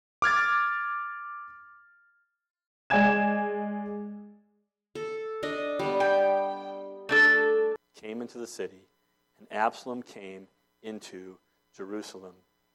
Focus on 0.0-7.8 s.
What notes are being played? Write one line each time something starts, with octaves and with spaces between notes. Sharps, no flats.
D6 F6 G#6 A6
G#3 D5 G#5 G#6 E7
A4
D4 D#5
G3 B3
G5
A3 D4 A4